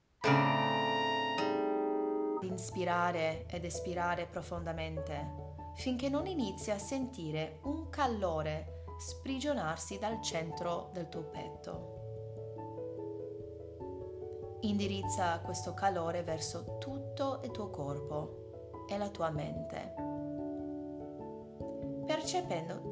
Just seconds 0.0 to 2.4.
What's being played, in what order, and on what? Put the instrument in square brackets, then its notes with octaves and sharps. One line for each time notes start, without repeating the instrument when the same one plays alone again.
[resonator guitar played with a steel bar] A2 C#3 [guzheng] A3 C4 D4 [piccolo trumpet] A#5
[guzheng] G3 [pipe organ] D#4 G#4